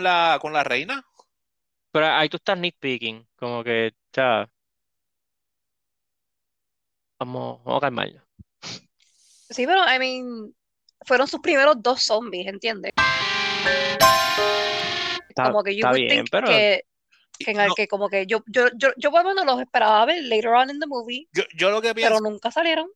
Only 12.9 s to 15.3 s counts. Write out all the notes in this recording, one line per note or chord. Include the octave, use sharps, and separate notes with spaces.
E4 C5 C6 D6 G6
G#3 G4
C#5 G6 A6
F4 F#4 E5 G5 C6
G#4 D#5